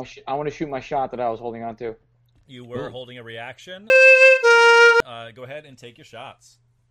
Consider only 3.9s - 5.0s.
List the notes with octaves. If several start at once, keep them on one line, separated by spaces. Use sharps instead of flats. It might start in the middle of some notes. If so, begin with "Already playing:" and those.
Already playing: C5
A#4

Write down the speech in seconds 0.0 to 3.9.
Sh- I want to shoot my shot that I was holding on to. You were Cool. holding a reaction.